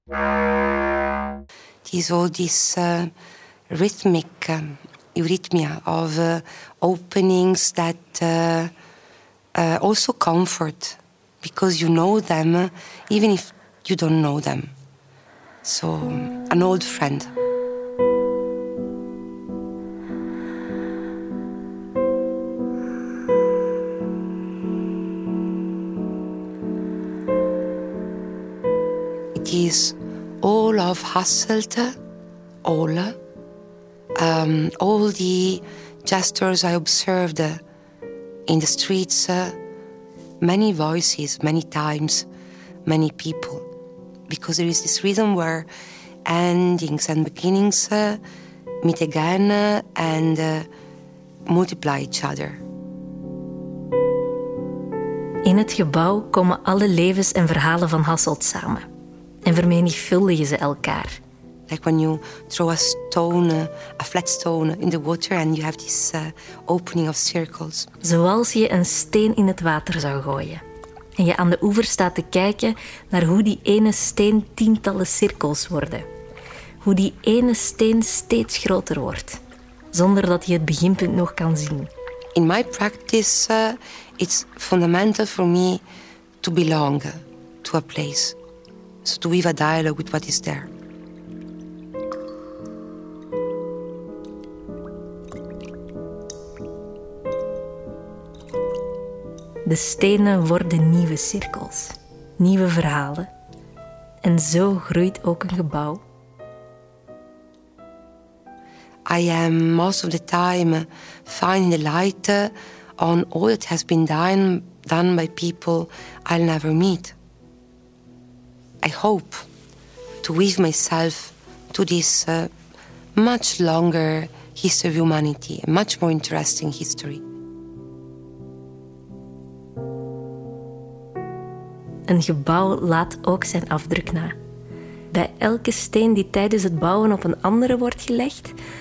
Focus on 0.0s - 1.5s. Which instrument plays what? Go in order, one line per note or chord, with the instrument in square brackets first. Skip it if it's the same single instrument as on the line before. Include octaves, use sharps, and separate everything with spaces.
[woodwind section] C#2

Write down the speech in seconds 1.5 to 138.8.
Is all this uh, rhythmic um, eurythmia of uh, openings that uh, uh, also comfort because you know them uh, even if you don't know them. So, an old friend. It is all of Hasselt, all, um, all the gestures I observed in the streets, uh, many voices, many times, many people. Because there is this rhythm where endings and beginnings uh, meet again uh, and uh, multiply each other. In het gebouw komen alle levens en verhalen van Hasselt samen en vermenigvuldigen ze elkaar. Like when you throw a stone, uh, a flat stone in the water and you have this uh, opening of circles. Zoals je een steen in het water zou gooien. En je aan de oever staat te kijken naar hoe die ene steen tientallen cirkels worden. Hoe die ene steen steeds groter wordt, zonder dat je het beginpunt nog kan zien. In my practice, uh, it's fundamental for me to belong to a place. So to weave a dialogue with what is there. De stenen worden nieuwe cirkels, nieuwe verhalen. En zo groeit ook een gebouw. I am most of the time finding the light on all that has been done, done by people I'll never meet. I hope to weave myself to this uh, much longer history of humanity, a much more interesting history. Een gebouw laat ook zijn afdruk na. Bij elke steen die tijdens het bouwen op een andere wordt gelegd,